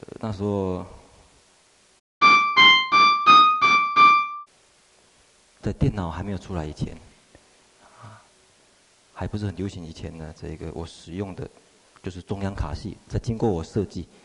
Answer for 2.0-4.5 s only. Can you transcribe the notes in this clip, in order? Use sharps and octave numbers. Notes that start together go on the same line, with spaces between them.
D6
C6
D6
D#6
D6
D6